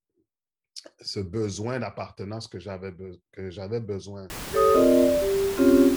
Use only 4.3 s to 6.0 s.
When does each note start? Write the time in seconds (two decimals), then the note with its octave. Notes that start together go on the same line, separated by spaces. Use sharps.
4.53 G4 A4 C#5 D#6
4.74 C4 F4 A#4 D5 D#5
5.01 D5
5.21 G4
5.57 C4 C#4 F4 G4 C#5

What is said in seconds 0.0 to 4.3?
ce besoin d'appartenance que j'avais be- besoin,